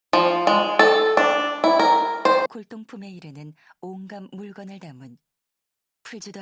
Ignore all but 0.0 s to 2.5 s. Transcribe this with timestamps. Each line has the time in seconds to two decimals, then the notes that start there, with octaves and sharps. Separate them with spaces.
0.13 F3
0.47 G#3
0.79 A4
1.17 D4
1.64 E4
1.79 A#4
2.25 C5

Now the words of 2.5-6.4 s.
골동품에 이르는 온갖 물건을 담은 풀지도